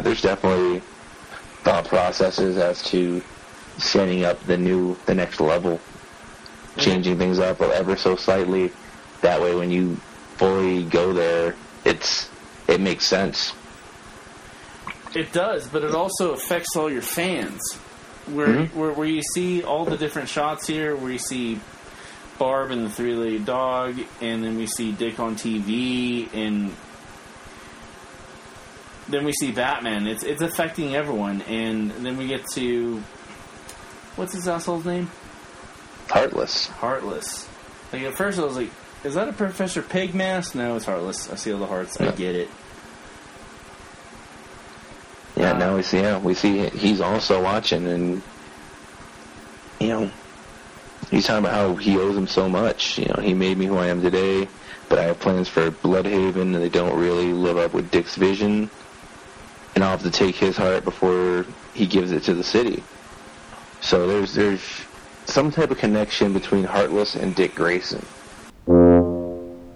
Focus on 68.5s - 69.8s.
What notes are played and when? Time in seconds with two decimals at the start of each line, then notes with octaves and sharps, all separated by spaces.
68.68 F2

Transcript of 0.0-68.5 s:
There's definitely thought processes as to setting up the new, the next level, changing things up ever so slightly. That way, when you fully go there, it's it makes sense. It does, but it also affects all your fans. Where, Mhm. where where you see all the different shots here, where you see Barb and the three-legged dog, and then we see Dick on TV, and then we see Batman. It's it's affecting everyone, and then we get to what's his asshole's name? Heartless. Heartless. Like at first I was like, is that a Professor Pig mask? No, it's Heartless. I see all the hearts. I get it. Yeah, Uh, now we see. Yeah, we see he's also watching, and you know, he's talking about how he owes him so much. You know, he made me who I am today, but I have plans for Blüdhaven, and they don't really live up with Dick's vision. And I'll have to take his heart before he gives it to the city. So there's there's some type of connection between Heartless and Dick Grayson.